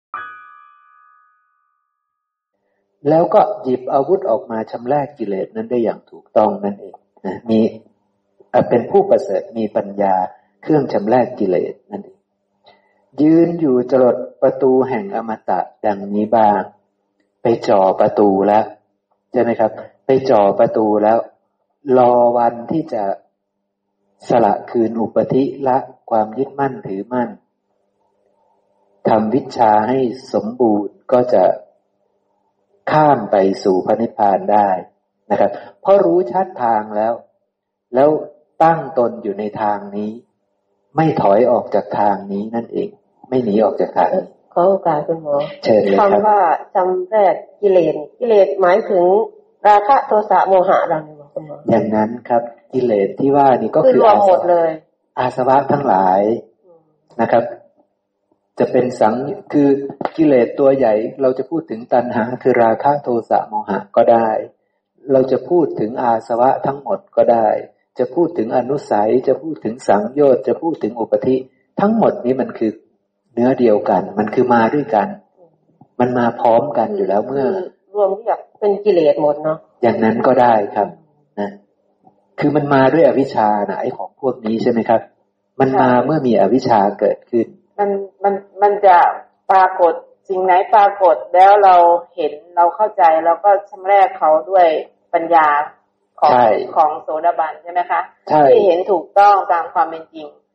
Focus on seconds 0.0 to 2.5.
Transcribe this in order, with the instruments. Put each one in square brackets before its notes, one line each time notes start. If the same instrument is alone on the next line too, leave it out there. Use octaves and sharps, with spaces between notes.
[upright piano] D6 D#6 F#6 G#6